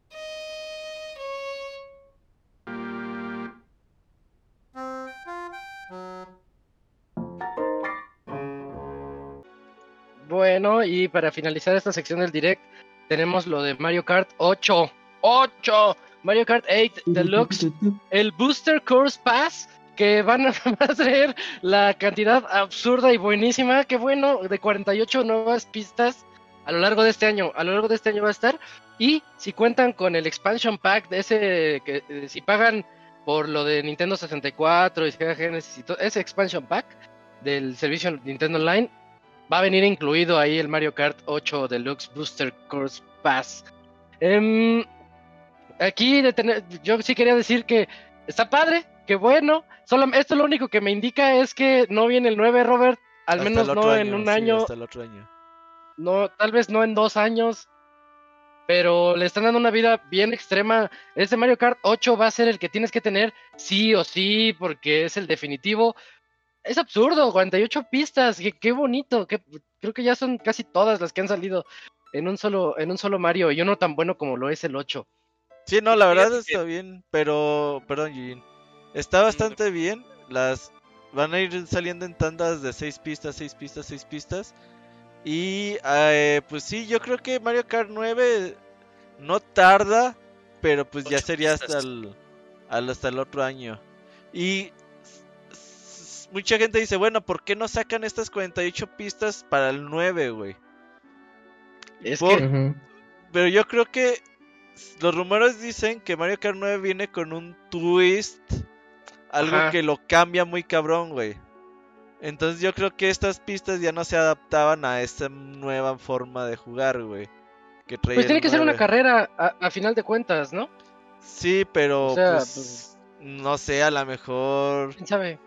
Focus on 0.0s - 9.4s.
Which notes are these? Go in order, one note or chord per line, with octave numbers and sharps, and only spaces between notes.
D#5
C#5
A#2 G3 A#3 F4 G4
C4
G5
F4
G5
F#3
F2
F#5 A#5 A6
D#4 A#4 C5 D#5 A#5 C6
B5 C#6 D6 A6 A#6 C7
C#3
C#2